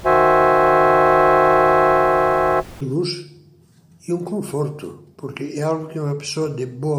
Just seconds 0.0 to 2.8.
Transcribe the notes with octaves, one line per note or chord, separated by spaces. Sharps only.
D#3 F#4 C5 E5 G#5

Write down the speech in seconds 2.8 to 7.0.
luz e um conforto, porque é algo que uma pessoa de boa